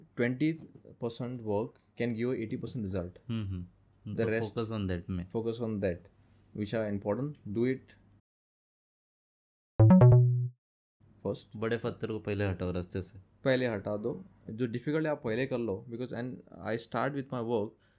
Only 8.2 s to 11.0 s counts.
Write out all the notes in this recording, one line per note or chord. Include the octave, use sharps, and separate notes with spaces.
A2
F#3
B2
B2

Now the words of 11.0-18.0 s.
first बड़े पत्थर को पहले हटाओ रास्ते से पहले हटा दो जो डिफ़िकल्ट है आप पहले कर लो because and I start with my work